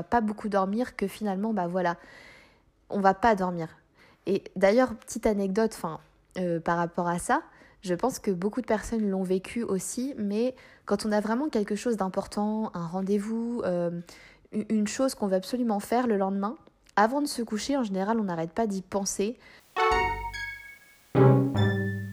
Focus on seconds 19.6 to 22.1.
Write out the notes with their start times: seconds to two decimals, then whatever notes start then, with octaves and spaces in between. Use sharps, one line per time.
19.76 F#4 A4 F#5
19.91 G1 A#5 C#7
20.34 G#6 C#7
21.15 C3 E3 G3 G#3 C#4
21.54 G#2 G3 A6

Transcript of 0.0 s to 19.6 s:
pas beaucoup dormir que finalement, bah voilà, on va pas dormir. Et d'ailleurs, petite anecdote, euh, par rapport à ça, je pense que beaucoup de personnes l'ont vécu aussi, mais quand on a vraiment quelque chose d'important, un rendez-vous, une chose qu'on veut absolument faire le lendemain, avant de se coucher, en général, on n'arrête pas d'y penser.